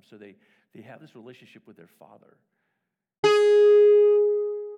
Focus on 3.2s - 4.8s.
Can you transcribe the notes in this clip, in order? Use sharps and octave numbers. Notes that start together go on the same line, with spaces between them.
G#4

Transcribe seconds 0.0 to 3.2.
So they, they have this relationship with their father.